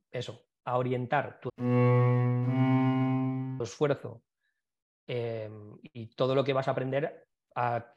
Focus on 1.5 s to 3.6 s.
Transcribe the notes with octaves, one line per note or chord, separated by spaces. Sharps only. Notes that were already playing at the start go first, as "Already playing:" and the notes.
B2
C3